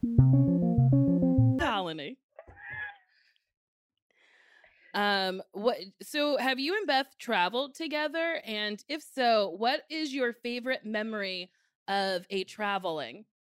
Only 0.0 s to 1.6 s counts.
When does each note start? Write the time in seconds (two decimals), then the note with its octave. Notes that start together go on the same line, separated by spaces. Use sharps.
0.03 A#3
0.18 C3
0.33 C#4
0.47 F3
0.62 A#3
0.77 C3
0.93 C#4
1.07 F3
1.22 C4
1.37 A#2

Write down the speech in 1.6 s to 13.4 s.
colony. Um, what? So, have you and Beth traveled together? And if so, what is your favorite memory of a traveling?